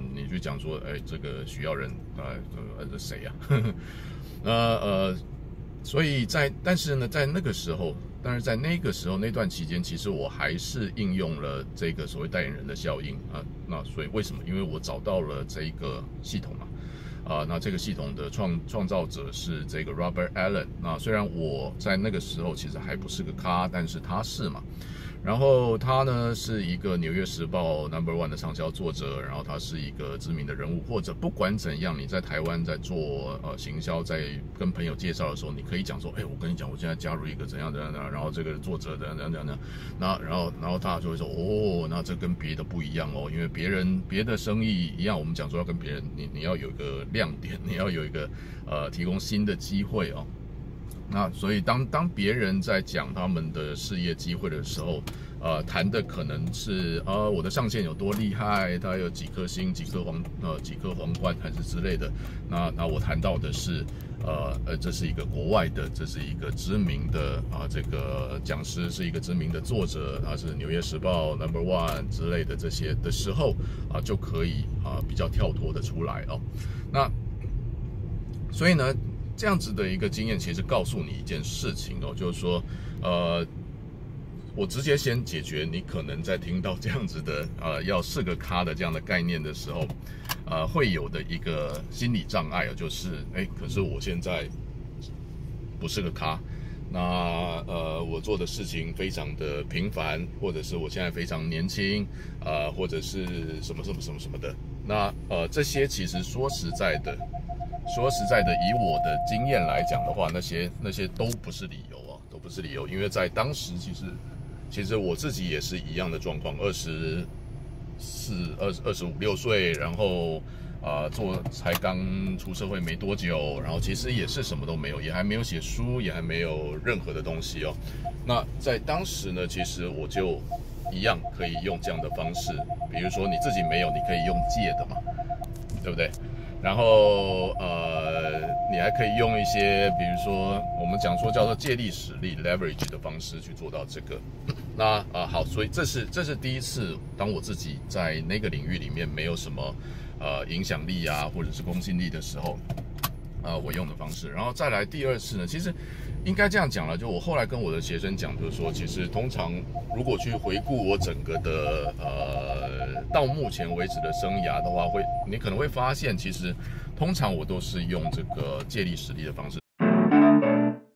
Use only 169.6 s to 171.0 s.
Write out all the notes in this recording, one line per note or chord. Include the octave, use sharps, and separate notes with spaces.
E2 B2 F#3 A3
D3 A3 D4 F#5
E5
B2 A3 D4 C#5